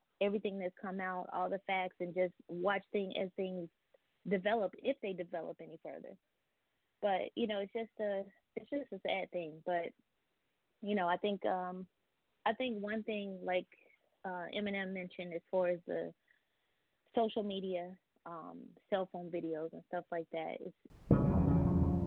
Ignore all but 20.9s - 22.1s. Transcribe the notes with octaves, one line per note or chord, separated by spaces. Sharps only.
C#3 G3 A3
F#3 G#3
E2
E3 F#3
C#3 F3 G3
F2
F2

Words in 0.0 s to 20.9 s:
everything that's come out, all the facts, and just watch things as things develop if they develop any further. But you know it's just a it's just a sad thing. But you know I think um I think one thing like uh, Eminem mentioned as far as the social media, um, cell phone videos and stuff like that is